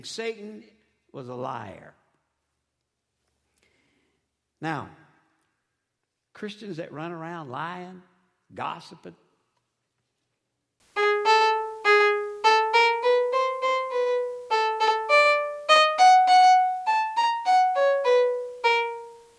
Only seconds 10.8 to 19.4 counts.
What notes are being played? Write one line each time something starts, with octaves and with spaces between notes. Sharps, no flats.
G#4
A4
G#4
A4
A#4
B4
C5
C5
B4
A4
A4
D5
D#5
F#5
F#5
A5
A#5
F#5
C#5
B4
A#4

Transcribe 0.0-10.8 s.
Satan was a liar. Now, Christians that run around lying, gossiping,